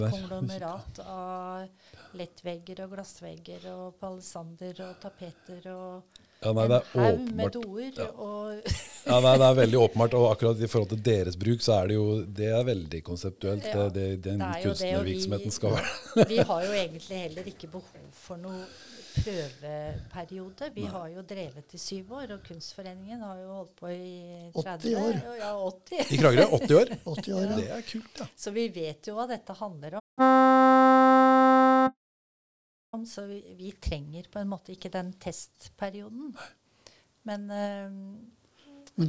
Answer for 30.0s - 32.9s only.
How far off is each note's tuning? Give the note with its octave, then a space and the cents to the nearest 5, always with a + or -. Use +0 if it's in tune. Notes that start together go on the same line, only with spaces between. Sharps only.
C4 +0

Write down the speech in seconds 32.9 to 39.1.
om, så vi, vi trenger på en måte ikke den testperioden. Men eh, Men